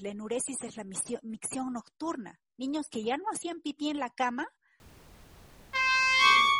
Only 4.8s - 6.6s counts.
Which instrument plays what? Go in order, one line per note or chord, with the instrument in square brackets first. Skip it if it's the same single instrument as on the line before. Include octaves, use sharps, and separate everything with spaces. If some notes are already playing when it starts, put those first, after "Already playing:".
[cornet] C5
[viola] C#6 D6